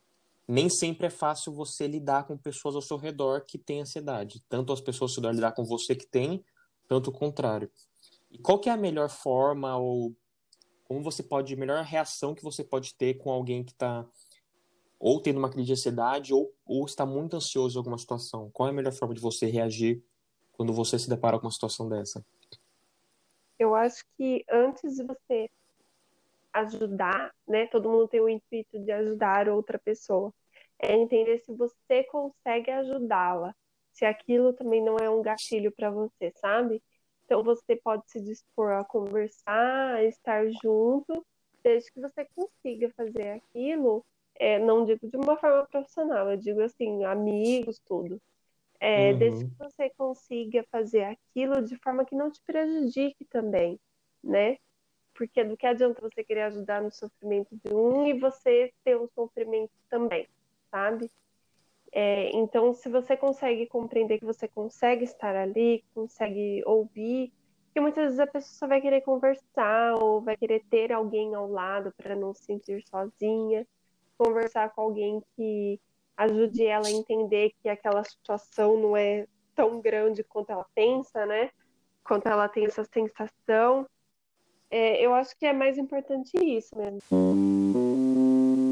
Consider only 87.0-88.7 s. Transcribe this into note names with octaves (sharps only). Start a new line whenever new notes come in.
F#2
G2
B2
C3
C3
C3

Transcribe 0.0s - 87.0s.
nem sempre é fácil você lidar com pessoas ao seu redor que têm ansiedade. Tanto as pessoas ao seu redor lidar com você que têm, tanto o contrário. E qual que é a melhor forma ou como você pode, melhor reação que você pode ter com alguém que está ou tendo uma crise de ansiedade ou, ou está muito ansioso em alguma situação? Qual é a melhor forma de você reagir quando você se depara com uma situação dessa? Eu acho que antes de você ajudar, né, todo mundo tem o intuito de ajudar outra pessoa. É entender se você consegue ajudá-la, se aquilo também não é um gatilho para você, sabe? Então você pode se dispor a conversar, a estar junto, desde que você consiga fazer aquilo, é, não digo de uma forma profissional, eu digo assim, amigos, tudo. É, uhum. Desde que você consiga fazer aquilo de forma que não te prejudique também, né? Porque do que adianta você querer ajudar no sofrimento de um e você ter um sofrimento também, sabe? É, então, se você consegue compreender que você consegue estar ali, consegue ouvir, porque muitas vezes a pessoa só vai querer conversar ou vai querer ter alguém ao lado para não se sentir sozinha, conversar com alguém que ajude ela a entender que aquela situação não é tão grande quanto ela pensa, né? Quanto ela tem essa sensação. É, eu acho que é mais importante isso mesmo.